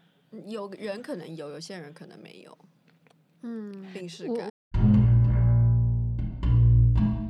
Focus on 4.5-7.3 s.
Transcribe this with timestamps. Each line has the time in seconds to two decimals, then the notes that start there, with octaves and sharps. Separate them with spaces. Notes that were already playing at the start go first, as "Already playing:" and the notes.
4.74 G#2 B2
4.94 A#1
5.24 A#1
6.19 C3
6.43 A#1
6.95 A3 D#4